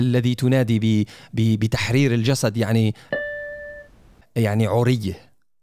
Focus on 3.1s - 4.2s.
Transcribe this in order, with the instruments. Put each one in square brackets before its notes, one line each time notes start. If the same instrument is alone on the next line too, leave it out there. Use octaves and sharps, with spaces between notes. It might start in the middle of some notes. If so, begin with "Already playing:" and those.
[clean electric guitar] D5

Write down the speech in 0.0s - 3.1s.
الذي تنادي ب... ب... بتحرير الجسد يعني